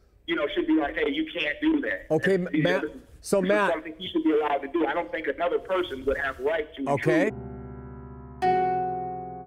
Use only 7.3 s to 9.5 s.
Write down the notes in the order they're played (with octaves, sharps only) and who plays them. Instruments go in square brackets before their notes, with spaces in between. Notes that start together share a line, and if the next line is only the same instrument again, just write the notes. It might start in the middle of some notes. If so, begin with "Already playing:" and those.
Already playing: [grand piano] C#2 B2 G3
[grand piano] C3 F3 G#3 [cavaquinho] F#4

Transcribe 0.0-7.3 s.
you know, should be like, hey, you can't do that. Okay, Matt- so this is Matt- something he should be allowed to do. I don't think another person would have right to Okay?